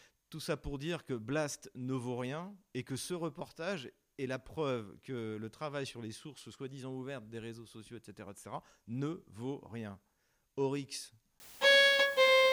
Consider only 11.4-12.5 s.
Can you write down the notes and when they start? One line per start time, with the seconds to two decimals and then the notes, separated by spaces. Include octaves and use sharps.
11.62 C#5
12.17 C5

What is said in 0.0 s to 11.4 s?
tout ça pour dire que Blast ne vaut rien et que ce reportage et la preuve que le travail sur les sources soi-disant ouvertes des réseaux sociaux, etc., etc., ne vaut rien. Oryx,